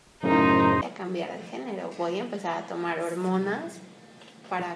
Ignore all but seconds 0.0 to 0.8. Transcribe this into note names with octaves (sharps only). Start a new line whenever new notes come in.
F#2 A2 C#3 D#4 C5